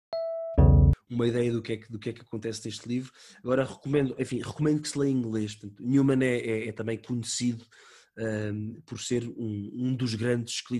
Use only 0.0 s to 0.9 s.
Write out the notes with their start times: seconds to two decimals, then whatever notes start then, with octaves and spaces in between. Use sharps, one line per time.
0.13 E5
0.58 B1 E2 C#3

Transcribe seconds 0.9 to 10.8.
uma ideia do que é que, do que, é que acontece neste livro. Agora recomendo, enfim, recomendo que se leia em inglês. Portanto, Newman é, é, é também conhecido um, por ser um, um, dos grandes